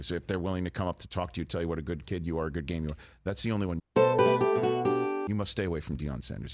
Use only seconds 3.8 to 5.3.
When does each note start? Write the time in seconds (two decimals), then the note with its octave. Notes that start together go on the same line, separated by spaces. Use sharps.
3.96 B2 A4 C5
4.18 G4 B4
4.26 A3
4.41 G4
4.56 B2
4.63 F#4
4.85 D4 G4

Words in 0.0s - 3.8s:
Is if they're willing to come up to talk to you, tell you what a good kid you are, a good game you are. That's the only one.